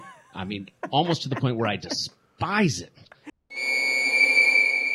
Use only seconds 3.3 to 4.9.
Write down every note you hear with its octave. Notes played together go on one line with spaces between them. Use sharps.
C#7 D7